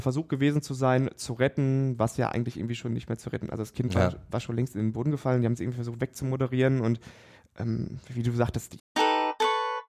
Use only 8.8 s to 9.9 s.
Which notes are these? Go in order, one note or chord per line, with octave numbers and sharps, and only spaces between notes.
D#4 G4 A4 B4
A4 B4 C#5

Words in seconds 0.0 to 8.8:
Versuch gewesen zu sein, zu retten, was ja eigentlich irgendwie schon nicht mehr zu retten. Also das Kind ja. war, war, schon längst in den Boden gefallen, die haben es irgendwie versucht wegzumoderieren und ähm, wie du sagtest,